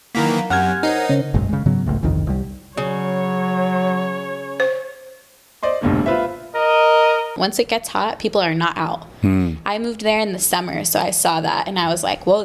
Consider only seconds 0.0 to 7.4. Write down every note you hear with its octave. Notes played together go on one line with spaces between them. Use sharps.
D#3 E3 F#3 A#3 F5 A#5
F#2 C4 G4 F#5 G#5 F6 G#6
D#4 A#4 C5 C#5
C#3 C#4
F#1 B1 G#2
C#3 G#3
G#2 C#3 F#3 B3
G#1 C#2 A2
G1 C2 F2 D#3
C2 G3
C#3 F#3 C#5
C5
C5 D5 D#5 C6
F1 B1 G2 A#2 D3
F4 B4 C5 E5
A#4 D#5